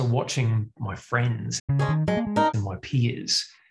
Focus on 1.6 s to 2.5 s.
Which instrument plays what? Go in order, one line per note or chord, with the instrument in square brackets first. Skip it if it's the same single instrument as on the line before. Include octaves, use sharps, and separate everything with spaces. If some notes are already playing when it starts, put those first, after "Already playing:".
[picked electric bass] C#3
[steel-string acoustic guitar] G#3 C#4 G#4
[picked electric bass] D#3
[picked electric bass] F#3 [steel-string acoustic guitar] G#3
[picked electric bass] A#3
G#3
[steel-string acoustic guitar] D#4 A#4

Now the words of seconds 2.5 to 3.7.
and my peers